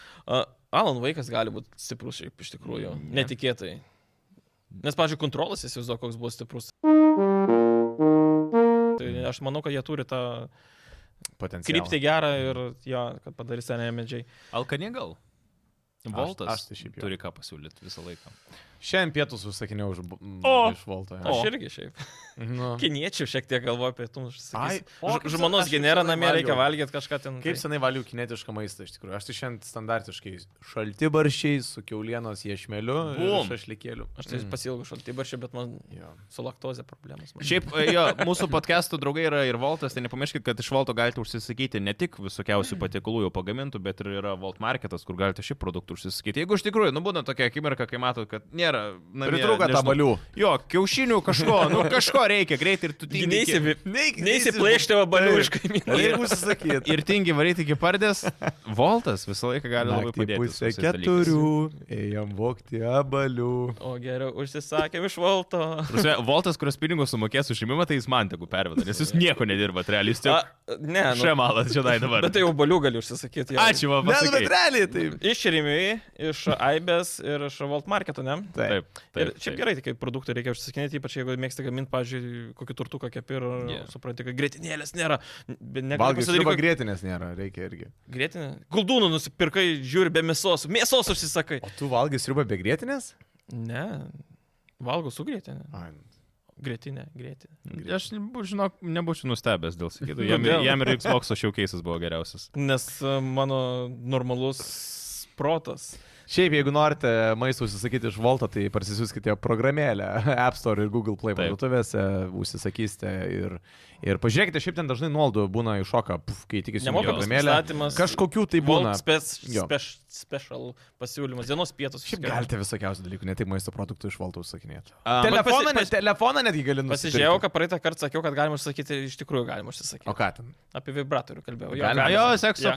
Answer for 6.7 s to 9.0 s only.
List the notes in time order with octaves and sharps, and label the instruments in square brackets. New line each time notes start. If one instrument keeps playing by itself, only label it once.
[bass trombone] D#4
G3
A#2
D#3
A#3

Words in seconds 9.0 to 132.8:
Tai aš manau, kad jie turi tą Potencialas. kryptį gerą ir jo, kad padarys ten medžiai. Alkanė gal? Voltas aš tai šiaip jo. turi ką pasiūlyti visą laiką. Šiandien pietus užsakinėjau už, O! iš Volto. jo. Aš irgi šiaip. Nu. Kiniečių šiek tiek galvoju apie o, kaip Žmonos genera namie reikia valgyti kažką ten. Kaip tai- senai valiu kinetišką maistą iš tikrųjų. Aš tai šiandien standartiškai šalti baršiai su keulienos iešmeliu ir šašlikėliu. Aš tai pasilgau šaltybaršį, bet man Jo. su laktozė problemas. man. Šiaip, e, jo, mūsų podcastų draugai yra ir Voltas, tai nepamirškit, kad iš Volto galite užsisakyti ne tik visokiausių patiekalų jau pagamintų, bet ir yra Volt Marketas, kur galite šį produktą užsisakyti. Jeigu iš tikrųjų, nu būna tokia akimirka, kai matot, kad nėra... namie, Pritrūko nežinau, tabalių. Jo, kiaušinių kažko, nu kažko reikia greitai ir tu tingi. Neįsiplėšti vabalių iš kaimynų. Reikia užsisakyti. Ir tingi varyti iki pardės. Voltas visą laiką gali labai Naktį padėti. su visais dalykais. keturių, ėjom vokti abalių. O geriau, užsisakėm iš Volto. Prasme, Voltas, kurios pinigus sumokės už šeimimą, tai jis man tegu perveda, nes jūs nieko nedirbat, realiai. Jūs tik ne, nu, šemalas čia dabar. bet tai jau balių gali užsisakyti. jau. Ačiū, man Ne, nu, bet realiai tai. Iš Rimiui, iš Aibės ir iš Volt Marketo, ne? Taip. Taip, Ir taip. šiaip gerai, tai kaip produktai reikia užsisakinėti, ypač jeigu mėgsti gaminti, pavyzdžiui, kokį turtuką kepį ir Yeah. supranti, kad grėtinėlės nėra. Valgai pasidaryti kokį- grėtinės nėra, reikia irgi. Grėtinė. Guldūnų nusipirkai, žiūri be mėsos. Mėsos užsisakai. O tu valgai sriubą be grėtinės? Ne. Valgau su grėtinė. Ai, Grėtinė, grėtinė. Aš, žinok, nebūčiau nustebęs dėl sakydų. Jam, jam ir Xbox showcase'as buvo geriausias. Nes e, mano normalus protas. Šiaip, jeigu norite maistą užsisakyti iš Volto, tai parsisiųskite programėlę App Store ir Google Play parduotuvėse, užsisakysite ir, ir pažiūrėkite, šiaip ten dažnai nuoldų būna iššoka, puf, kai tik įsijungi Nemokamas programėlę. pristatymas. Kažkokių tai būna. Jo. spec, special pasiūlymas, dienos pietus. Šiaip visokie. galite visokiausių dalykų, ne tik maisto produktų iš Volto užsakinėti. Um, Telefoną, pasi- net, pasi- telefoną netgi gali nusipirkti. Pasižiūrėjau, kad praeitą kartą sakiau, kad galima užsakyti, iš tikrųjų galima užsisakyti. O ką ten? Apie vibratorių kalbėjau. Galima. jo, sekso Jo.